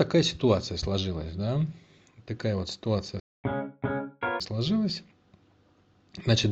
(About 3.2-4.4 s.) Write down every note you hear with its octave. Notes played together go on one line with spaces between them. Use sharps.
C#3 G#3 C#4
C#3 G#3 C#4
B3 F4 A#4 C#5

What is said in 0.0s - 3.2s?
такая ситуация сложилась, да? Такая вот ситуация